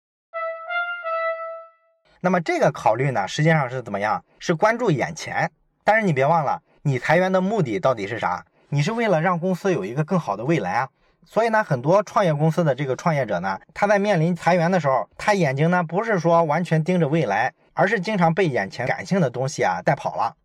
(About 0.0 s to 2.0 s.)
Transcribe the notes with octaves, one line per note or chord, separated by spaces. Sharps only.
E5
F5
E5